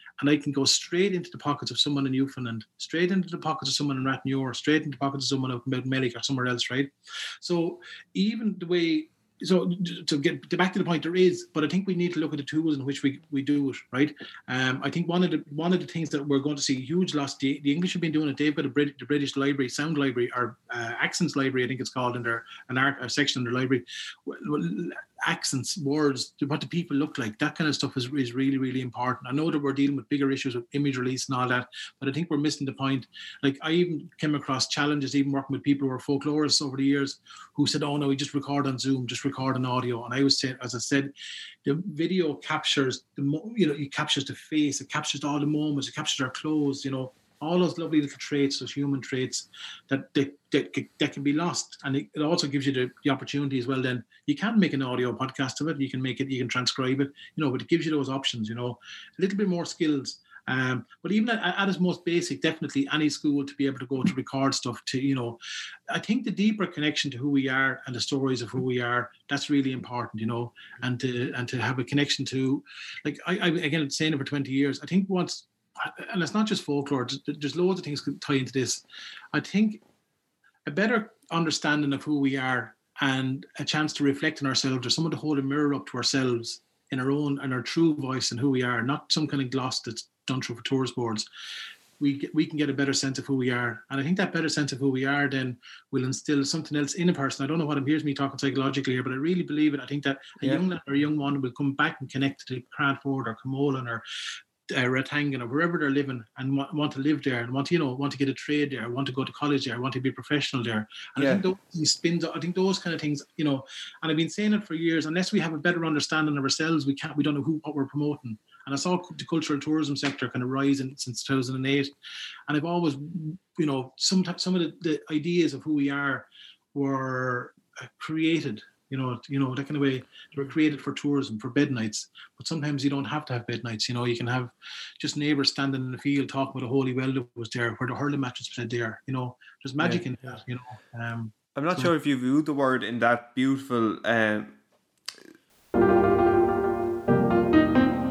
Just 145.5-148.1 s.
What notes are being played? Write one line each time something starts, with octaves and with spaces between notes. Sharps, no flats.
C2 A#2 G3 A#3 F4
G4
F4
G4
F4
G4
F4
G4
F4
G4
F4
G4
F4
F2 C3 G3 A#3 G4
F4
D#4
C4